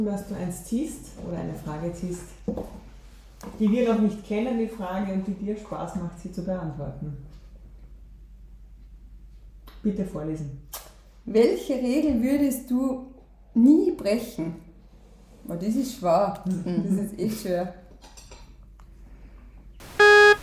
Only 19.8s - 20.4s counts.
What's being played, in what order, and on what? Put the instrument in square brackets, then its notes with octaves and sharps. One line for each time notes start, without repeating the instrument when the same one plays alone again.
[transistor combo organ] G#4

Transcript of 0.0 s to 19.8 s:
dass du eins ziehst oder eine Frage ziehst, die wir noch nicht kennen, die Frage, und die dir Spaß macht, sie zu beantworten. Bitte vorlesen. Welche Regel würdest du nie brechen? Oh, das ist schwer. Das ist echt schwer.